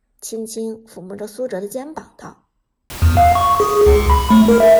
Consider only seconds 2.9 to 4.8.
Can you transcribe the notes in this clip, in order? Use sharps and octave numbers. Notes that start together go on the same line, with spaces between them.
E2
F5
C#6
G#4
C#2
B5
A3
A#4
E5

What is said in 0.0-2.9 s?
轻轻抚摸着苏哲的肩膀，道